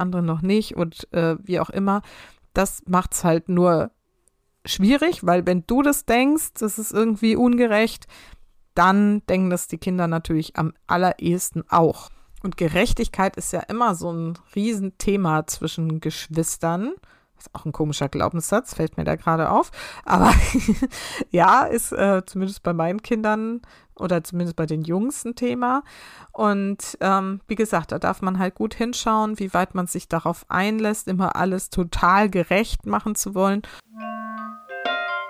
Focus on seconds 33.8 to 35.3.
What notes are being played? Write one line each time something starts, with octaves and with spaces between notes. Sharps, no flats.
A3
D#5 F5
D#6
G4 C5 F5
D5 D#5 F5 C6
D5 C6 F6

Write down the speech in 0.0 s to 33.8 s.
andere noch nicht und äh, wie auch immer. Das macht es halt nur schwierig, weil wenn du das denkst, das ist irgendwie ungerecht, dann denken das die Kinder natürlich am allerersten auch. Und Gerechtigkeit ist ja immer so ein Riesenthema zwischen Geschwistern. Ist auch ein komischer Glaubenssatz, fällt mir da gerade auf. Aber ja, ist äh, zumindest bei meinen Kindern oder zumindest bei den Jungs ein Thema. Und ähm, wie gesagt, da darf man halt gut hinschauen, wie weit man sich darauf einlässt, immer alles total gerecht machen zu wollen.